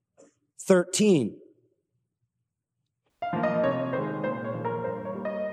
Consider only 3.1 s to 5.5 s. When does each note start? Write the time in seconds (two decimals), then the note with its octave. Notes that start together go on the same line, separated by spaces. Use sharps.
3.22 F5
3.33 F3 A#3
3.43 D#5
3.63 C3 C#5
3.93 D#3 G#3 C5
4.24 A#2 C5
4.44 C#5
4.54 F3 A#3
4.65 A#4
4.84 G2 C5
5.05 C#5
5.15 G3 A#3
5.25 D#5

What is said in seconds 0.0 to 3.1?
13.